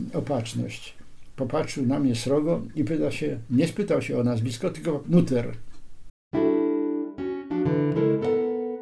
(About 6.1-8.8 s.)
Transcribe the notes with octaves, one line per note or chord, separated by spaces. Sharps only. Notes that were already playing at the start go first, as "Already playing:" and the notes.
G3 D4 E4 F#4 G4 A4
C#4 F#4
F3 D4 F#4
D3 E3
C#3 G#3 E4 A4 A#4
B3 A4 A#4 D5 F#5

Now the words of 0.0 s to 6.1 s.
opatrzność popatrzył na mnie srogo i pyta się, nie spytał się o nazwisko, tylko Mutter.